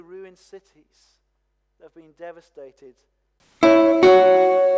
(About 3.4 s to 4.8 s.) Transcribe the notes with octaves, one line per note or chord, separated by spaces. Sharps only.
E4 C#5
F#4 C#5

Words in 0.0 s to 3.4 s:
ruined cities that have been devastated